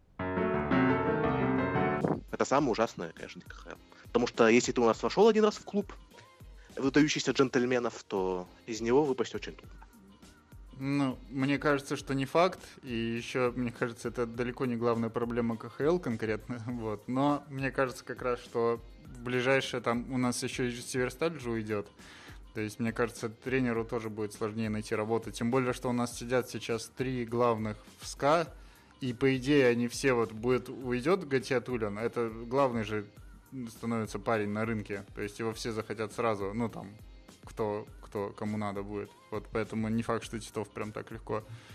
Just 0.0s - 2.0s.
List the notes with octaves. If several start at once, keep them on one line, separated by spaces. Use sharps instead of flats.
F#2
F#3 A3
D2
C3 F#3
F#2 A4
D#3 A3
C2
C3 G3
F#2 C5
D3 F#3 A3 F#5